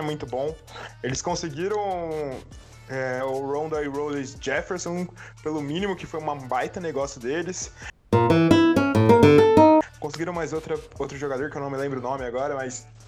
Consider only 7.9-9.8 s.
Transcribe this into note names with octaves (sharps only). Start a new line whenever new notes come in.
A#2
E3
E4
C#4
A2
A#3
D3
A4
D#4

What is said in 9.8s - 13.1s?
Conseguiram mais outra, outro jogador, que eu não me lembro o nome agora, mas